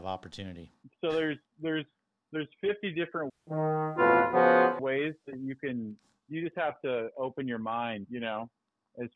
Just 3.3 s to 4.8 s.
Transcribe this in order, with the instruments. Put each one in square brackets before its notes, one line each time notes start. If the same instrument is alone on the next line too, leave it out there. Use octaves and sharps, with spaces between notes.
[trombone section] D#3
A1 F2 B2 F4 B4
C#3 F3 B3 F#4 C5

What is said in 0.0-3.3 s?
opportunity. So there's, there's, there's 50 different